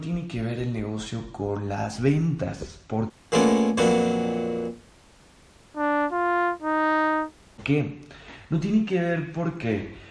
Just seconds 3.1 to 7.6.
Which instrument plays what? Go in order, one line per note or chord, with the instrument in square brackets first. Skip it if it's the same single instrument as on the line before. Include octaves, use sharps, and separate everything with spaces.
[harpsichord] A#2 G#3 A3 B3 C#4 D5
F2 A#2 F#3 B3 D4
[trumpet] D4
F4
D#4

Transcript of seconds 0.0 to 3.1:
tiene que ver el negocio con las ventas. ¿Por